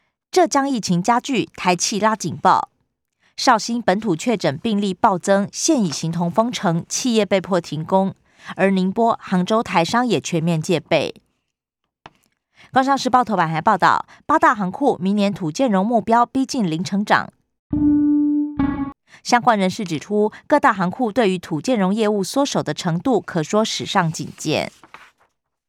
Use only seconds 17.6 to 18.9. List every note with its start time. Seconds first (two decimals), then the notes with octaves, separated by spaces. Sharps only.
17.73 D4
18.59 C#4